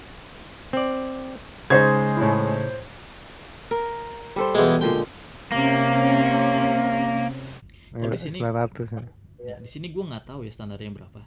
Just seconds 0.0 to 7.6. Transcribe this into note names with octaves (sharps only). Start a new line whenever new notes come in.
C4 D5
C#3 G#3 D#4 C5 G#6
A2 E4
A#4
G3 A4 C5
E2 B2 G#3
A#2 D3 G#3 G5
C3 A#3 C#4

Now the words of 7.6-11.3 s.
Eh, Kalau di sini 900 ya. Iya. di sini gue nggak tahu ya standarnya berapa.